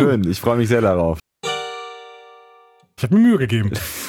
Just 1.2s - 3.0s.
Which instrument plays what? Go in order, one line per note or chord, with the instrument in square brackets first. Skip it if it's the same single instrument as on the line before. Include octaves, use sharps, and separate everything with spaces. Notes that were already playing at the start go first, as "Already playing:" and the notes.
[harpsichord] G4 A#4 D5 F#5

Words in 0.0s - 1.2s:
schön. Ich freue mich sehr darauf.